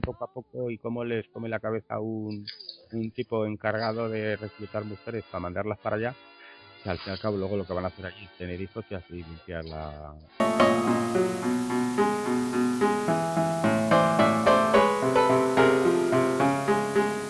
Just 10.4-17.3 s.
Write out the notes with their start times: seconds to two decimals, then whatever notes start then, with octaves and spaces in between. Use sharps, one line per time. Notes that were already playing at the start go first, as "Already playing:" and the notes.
Already playing: A#2 A3 C#5 D#5
10.60 A#2 C#5 D#5
10.87 A#2
11.15 F#3
11.42 B2
11.70 B2
11.98 G#3
12.25 B2
12.53 B2
12.81 G#3
13.08 E3
13.36 E3
13.64 A2
13.91 E3 C5 D5
14.19 A2 D5 E5
14.46 A3 C5 D5
14.74 G#3 B4 C#5
15.02 C3
15.16 A4 B4
15.29 C3
15.57 C3 G#4 A#4
15.85 F3
16.12 C3
16.40 C#3
16.68 G#3
16.96 G#3